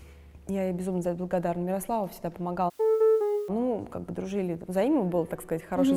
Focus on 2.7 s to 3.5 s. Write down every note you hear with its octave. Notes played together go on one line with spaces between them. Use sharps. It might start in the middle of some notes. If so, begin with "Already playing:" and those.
A4
A4
G#4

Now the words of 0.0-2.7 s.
Я ей безумно за это благодарна. Мирослава всегда помогала.